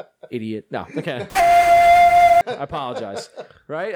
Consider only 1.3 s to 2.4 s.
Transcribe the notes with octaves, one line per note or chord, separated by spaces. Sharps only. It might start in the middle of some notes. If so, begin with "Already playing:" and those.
G5
F5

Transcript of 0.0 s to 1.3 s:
Idiot. No. Okay.